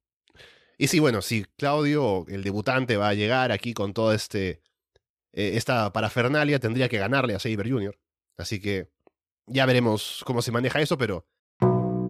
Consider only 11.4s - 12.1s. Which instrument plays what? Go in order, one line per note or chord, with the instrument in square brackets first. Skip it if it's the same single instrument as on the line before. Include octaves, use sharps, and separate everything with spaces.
[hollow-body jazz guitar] B1